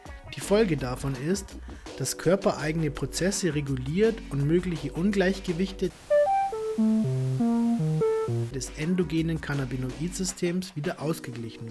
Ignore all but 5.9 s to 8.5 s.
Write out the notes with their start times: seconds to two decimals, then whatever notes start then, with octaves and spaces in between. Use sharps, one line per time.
6.10 D5
6.26 G5
6.52 A4
6.78 A3
7.04 C3
7.40 A#3
7.79 D#3
8.01 A4
8.28 A#2